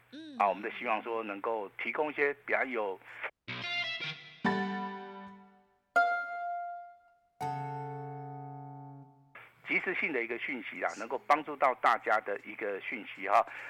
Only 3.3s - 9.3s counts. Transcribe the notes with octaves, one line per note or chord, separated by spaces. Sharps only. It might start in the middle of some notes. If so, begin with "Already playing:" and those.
B1
F5 C6
E5
A#4 G5
G3 A4 F#5 B5 A6
F5
C#3 A4 F#5 A5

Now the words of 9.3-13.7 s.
及时性的一个讯息啊，能够帮助到大家的一个讯息哈。